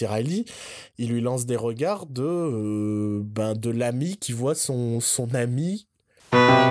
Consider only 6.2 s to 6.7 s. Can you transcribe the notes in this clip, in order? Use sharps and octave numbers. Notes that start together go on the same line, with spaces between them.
B2 B4
C3